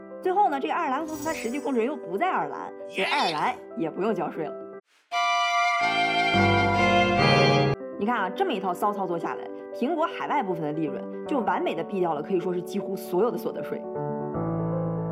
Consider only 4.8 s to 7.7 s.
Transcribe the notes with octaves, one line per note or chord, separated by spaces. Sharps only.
F5 B5 D6
A1 A3 G5
G1 B5
A#2 F4 C5
A1 D#2 C#3 G#3 G4 G#5